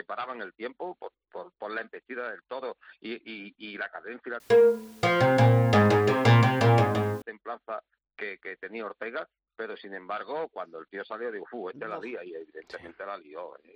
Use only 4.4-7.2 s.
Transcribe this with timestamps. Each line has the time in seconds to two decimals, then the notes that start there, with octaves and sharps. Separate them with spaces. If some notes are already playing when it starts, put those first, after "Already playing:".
4.50 A#3
5.03 F3
5.21 C3
5.38 A#2
5.73 G#2
5.90 G#2
6.07 C3
6.25 A#2
6.43 C3
6.61 A#2
6.78 G#2
6.95 G#2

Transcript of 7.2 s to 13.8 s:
templanza que, que tenía Ortega, pero sin embargo, cuando el tío salió, digo, ¡uh, este la lía! Y evidentemente la lió. ¿eh?